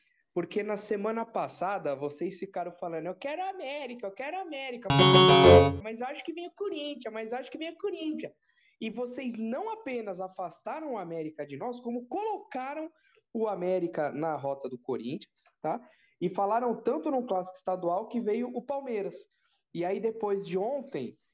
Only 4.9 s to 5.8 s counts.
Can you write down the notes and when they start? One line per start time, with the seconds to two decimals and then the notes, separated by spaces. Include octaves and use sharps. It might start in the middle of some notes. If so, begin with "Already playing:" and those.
Already playing: C#3
4.99 F#3
5.13 F#3
5.28 C#3
5.44 F2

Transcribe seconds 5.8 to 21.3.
mas eu acho que vem o Corinthians, mas eu acho que vem o Corinthians. E vocês não apenas afastaram o América de nós, como colocaram o América na rota do Corinthians, tá? E falaram tanto no clássico estadual que veio o Palmeiras. E aí depois de ontem,